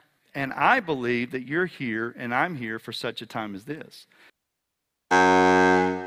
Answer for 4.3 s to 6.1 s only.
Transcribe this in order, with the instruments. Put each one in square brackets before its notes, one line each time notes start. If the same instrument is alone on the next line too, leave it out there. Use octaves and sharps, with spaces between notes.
[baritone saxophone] F#2